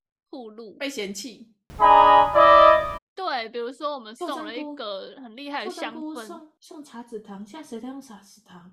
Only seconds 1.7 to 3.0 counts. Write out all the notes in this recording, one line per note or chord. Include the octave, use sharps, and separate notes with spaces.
D4 D#4 G#4 G#5 A#5 B5
E4 D5 D#5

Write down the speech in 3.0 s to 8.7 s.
对，比如说我们送了一个很厉害的香氛，送送茶籽糖，现在谁在用茶籽糖？